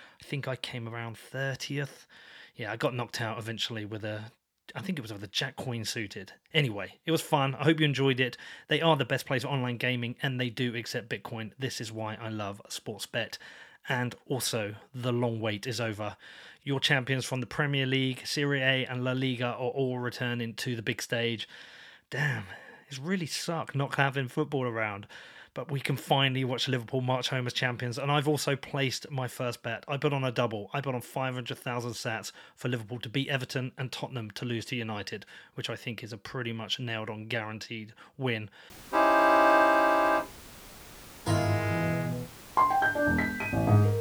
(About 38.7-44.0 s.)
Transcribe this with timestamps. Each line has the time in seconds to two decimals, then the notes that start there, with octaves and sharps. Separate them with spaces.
38.92 C#4 D#4 E4 G4 C5
41.26 G1 G#2 D#3 G#3 E4 F4 A#4 F5
41.63 C#2 B2 E3
42.57 C6
42.70 G5
42.82 G6
42.95 D4
43.06 E1
43.18 B6
43.40 D#7
43.53 A1
43.67 G#2
43.85 A#4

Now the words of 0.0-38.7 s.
I think I came around 30th. Yeah, I got knocked out eventually with a I think it was the Jack Queen suited. Anyway, it was fun. I hope you enjoyed it. They are the best place for online gaming and they do accept Bitcoin. This is why I love Sportsbet. And also, the long wait is over. Your champions from the Premier League, Serie A, and La Liga are all returning to the big stage. Damn, it's really sucked not having football around but we can finally watch Liverpool march home as champions. And I've also placed my first bet. I put on a double. I put on 500,000 sats for Liverpool to beat Everton and Tottenham to lose to United, which I think is a pretty much nailed on guaranteed win.